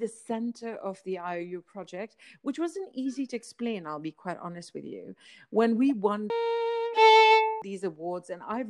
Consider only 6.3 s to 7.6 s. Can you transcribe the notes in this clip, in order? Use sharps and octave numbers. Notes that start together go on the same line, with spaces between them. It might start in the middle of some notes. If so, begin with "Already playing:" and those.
Already playing: A#4
A4